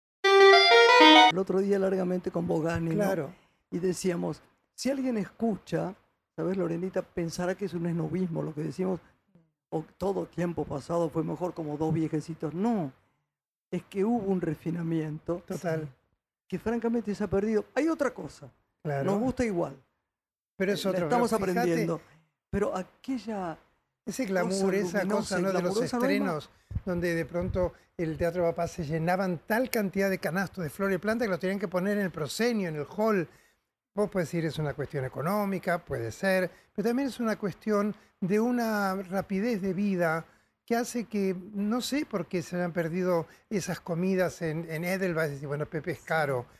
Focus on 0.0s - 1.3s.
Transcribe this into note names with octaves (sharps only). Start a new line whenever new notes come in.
G4
G4
F5
A#4
B4
D#4
F#5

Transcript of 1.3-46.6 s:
El otro día largamente con Bogani, ¿no? Claro, y decíamos, si alguien escucha, ¿sabes, Lorenita? Pensará que es un esnovismo lo que decimos, o todo tiempo pasado fue mejor como dos viejecitos. No, es que hubo un refinamiento total. que francamente se ha perdido. Hay otra cosa, Claro. nos gusta igual, pero es la otro. estamos pero fíjate, aprendiendo, pero aquella... Ese glamour, esa cosa ¿no? de los no estrenos, donde de pronto el Teatro Papá se llenaban tal cantidad de canastos de flor y planta que los tenían que poner en el proscenio, en el hall. Vos puedes decir es una cuestión económica, puede ser, pero también es una cuestión de una rapidez de vida que hace que, no sé por qué se hayan perdido esas comidas en, en Edelweiss, y bueno, Pepe es caro,